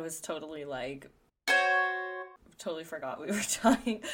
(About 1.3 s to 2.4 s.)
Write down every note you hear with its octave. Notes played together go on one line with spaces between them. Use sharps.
F#4 C5 C#5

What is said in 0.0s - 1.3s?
was totally like